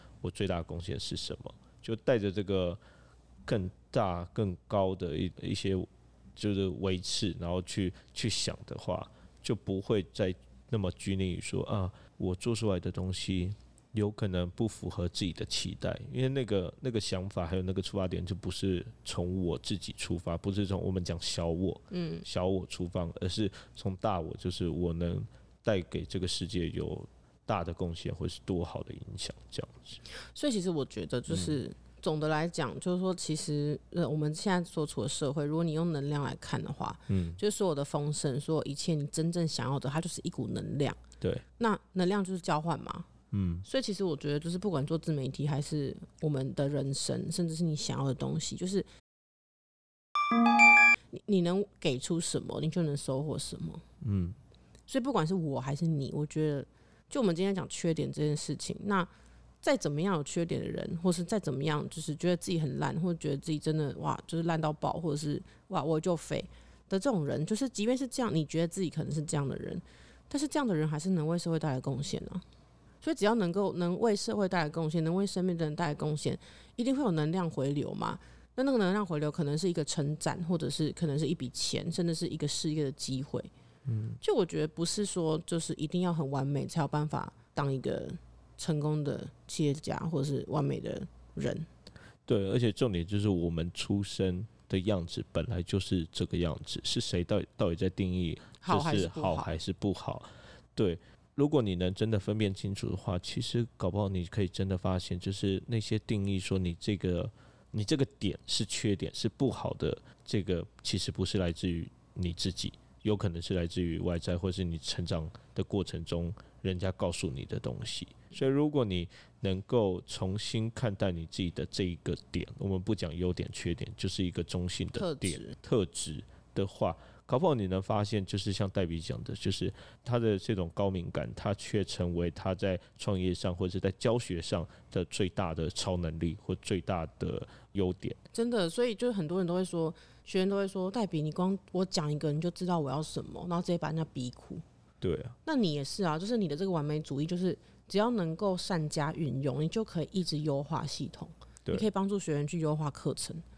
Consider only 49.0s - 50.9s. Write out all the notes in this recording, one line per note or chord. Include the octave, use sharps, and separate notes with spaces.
D6
A#3
G#5
D7
G#6